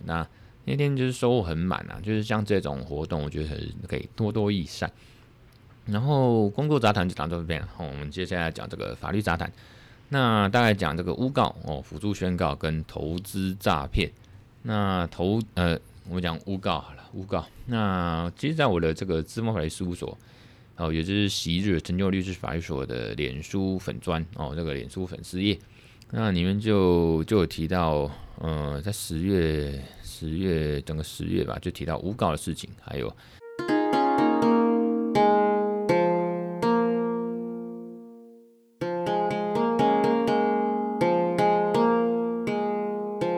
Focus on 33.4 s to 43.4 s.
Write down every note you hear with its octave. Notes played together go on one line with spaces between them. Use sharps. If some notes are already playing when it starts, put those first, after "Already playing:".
Already playing: A#4
F4
D#4 G#4
C#4 F4
A#3 D#4
A#3
G#3
F3
A#3
F3
G#3
G#3
A#3
G#3 C#4
A#3
G#3
F3
G#3
A#3
G#3
F3